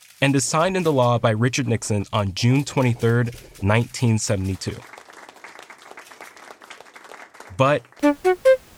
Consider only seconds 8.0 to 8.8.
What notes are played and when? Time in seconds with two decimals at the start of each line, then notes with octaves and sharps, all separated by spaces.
8.03 D4
8.25 F#4
8.45 C5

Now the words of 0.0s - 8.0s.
and is signed into law by Richard Nixon on June 23, 1972. But,